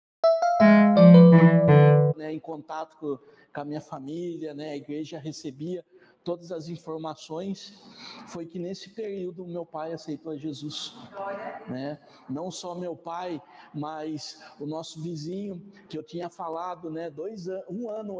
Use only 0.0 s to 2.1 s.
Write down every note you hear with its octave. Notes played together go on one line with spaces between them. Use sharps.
E5
F5
G#3 E5
F3 D5
B4
E3
D3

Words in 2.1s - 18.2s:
né, em contato com, com a minha família, né, a igreja recebia todas as informações, foi que nesse período meu pai aceitou a Jesus, né? Não só meu pai, mas o nosso vizinho que eu tinha falado, né? Dois um ano